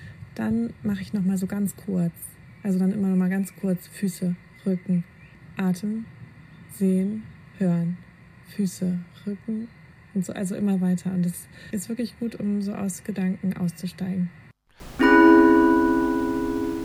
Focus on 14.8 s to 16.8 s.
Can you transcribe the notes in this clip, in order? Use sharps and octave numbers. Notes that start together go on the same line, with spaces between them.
C4 C#4 E4 G#4 B5 F#6